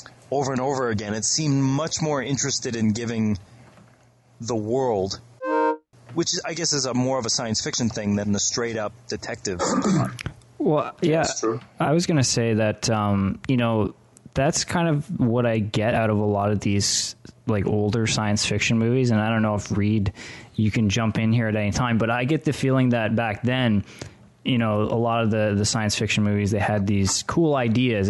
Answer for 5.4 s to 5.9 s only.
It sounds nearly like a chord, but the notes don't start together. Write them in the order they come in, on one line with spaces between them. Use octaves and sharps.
C5 D#4 A#4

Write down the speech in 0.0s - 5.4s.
over and over again. It seemed much more interested in giving the world,